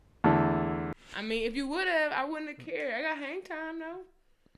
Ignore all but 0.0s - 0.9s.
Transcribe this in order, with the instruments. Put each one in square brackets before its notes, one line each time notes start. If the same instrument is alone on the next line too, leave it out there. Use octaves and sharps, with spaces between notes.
[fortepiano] E2 D3 A3 E4 A4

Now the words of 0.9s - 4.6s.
I mean, if you would have, I wouldn't have cared. I got hang time though.